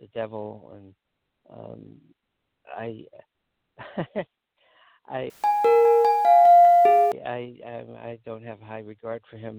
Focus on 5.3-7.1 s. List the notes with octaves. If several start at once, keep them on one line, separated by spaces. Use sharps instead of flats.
G#5
A#4
G#5
G#5
F5
F5
F5
G#4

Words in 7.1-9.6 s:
I I I don't have high regard for him